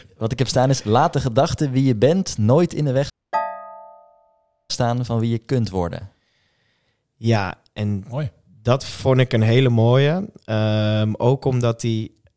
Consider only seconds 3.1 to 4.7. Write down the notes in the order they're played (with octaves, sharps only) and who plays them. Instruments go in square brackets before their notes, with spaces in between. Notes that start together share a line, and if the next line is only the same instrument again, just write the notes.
[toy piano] D5 E5 F5 A5 D#6